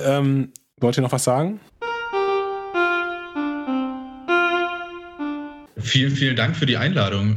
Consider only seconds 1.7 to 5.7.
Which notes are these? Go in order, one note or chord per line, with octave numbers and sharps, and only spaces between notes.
A#4
G4
F4
D4
C4
F4
D4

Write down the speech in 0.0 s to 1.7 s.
Ähm, wollt ihr noch was sagen?